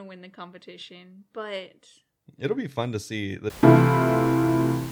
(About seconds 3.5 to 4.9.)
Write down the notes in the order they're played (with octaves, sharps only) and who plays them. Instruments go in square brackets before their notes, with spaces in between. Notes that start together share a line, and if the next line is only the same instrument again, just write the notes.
[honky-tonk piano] C3 E3 A3 E4 F4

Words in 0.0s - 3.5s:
win the competition, but It'll be fun to see the